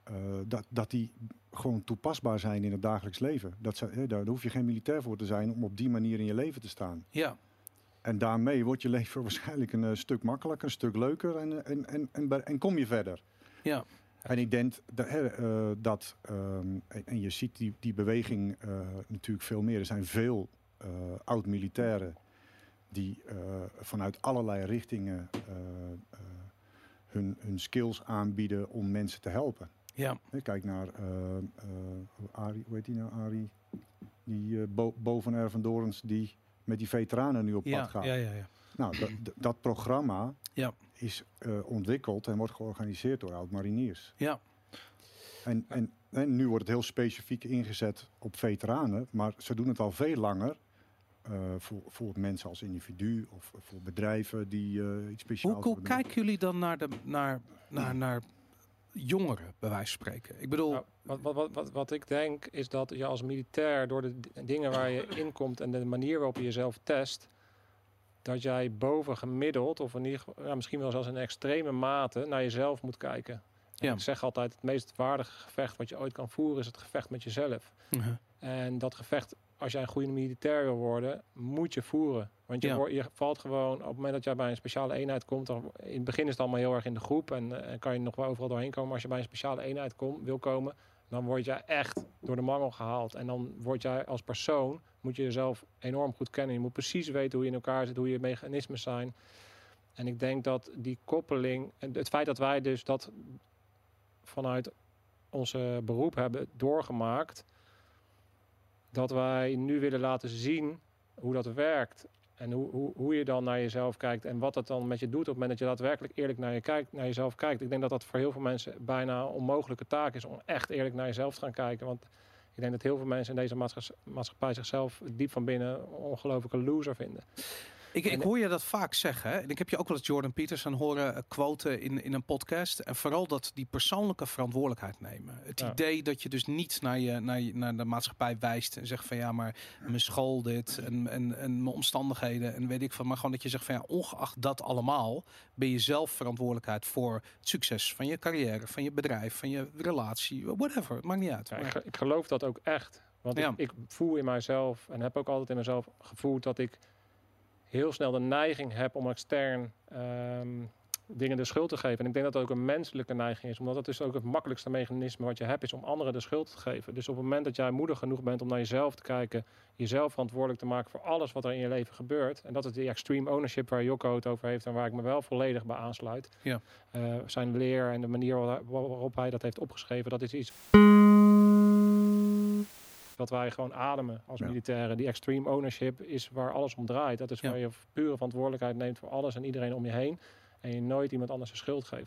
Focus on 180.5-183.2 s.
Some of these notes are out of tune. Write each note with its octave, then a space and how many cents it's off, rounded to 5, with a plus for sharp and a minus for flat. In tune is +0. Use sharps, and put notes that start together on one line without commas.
G#3 -5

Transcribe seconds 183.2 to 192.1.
wat wij gewoon ademen als Ja. militairen. Die extreme ownership is waar alles om draait. Dat is Ja. waar je pure verantwoordelijkheid neemt voor alles en iedereen om je heen. En je nooit iemand anders de schuld geeft.